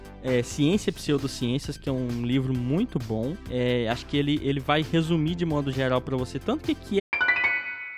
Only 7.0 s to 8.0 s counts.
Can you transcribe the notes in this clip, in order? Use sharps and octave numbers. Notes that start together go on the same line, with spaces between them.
D7
F#6
B6
D#7
C#7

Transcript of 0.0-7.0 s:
é, Ciência e Pseudociências, que é um livro muito bom. É, acho que ele, ele vai resumir de modo geral para você tanto que, que